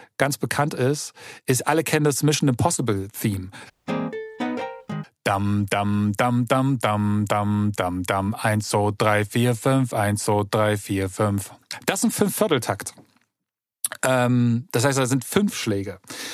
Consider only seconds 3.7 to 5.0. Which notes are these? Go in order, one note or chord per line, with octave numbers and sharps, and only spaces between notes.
E3 G#3 A#3 C4 G#4 D5
A4
B3 D#4 B4 D#5 F#5
A#4 C5 D#5 G5 A#5
D#3 G#3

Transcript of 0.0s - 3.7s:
ganz bekannt ist, ist, alle kennen das Mission Impossible Theme.